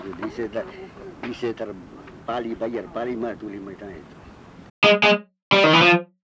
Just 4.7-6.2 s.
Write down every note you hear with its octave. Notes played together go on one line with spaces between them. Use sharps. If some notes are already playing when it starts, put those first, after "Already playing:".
G#3
G#3
G3
D#3
E3
F3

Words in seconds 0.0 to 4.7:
dice ta dice tar pali bayar pali ma tu lima tan esto.